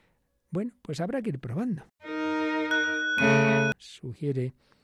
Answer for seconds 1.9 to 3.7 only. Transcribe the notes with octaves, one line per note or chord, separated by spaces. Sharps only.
D#4 A#4
F#6
C#3 A3 D#7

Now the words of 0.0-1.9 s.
Bueno, pues habrá que ir probando.